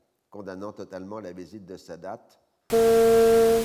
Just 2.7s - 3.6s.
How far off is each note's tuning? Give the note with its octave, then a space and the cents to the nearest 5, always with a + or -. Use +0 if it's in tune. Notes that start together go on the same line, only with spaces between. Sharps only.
A#3 -40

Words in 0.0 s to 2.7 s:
condamnant totalement la visite de Sadat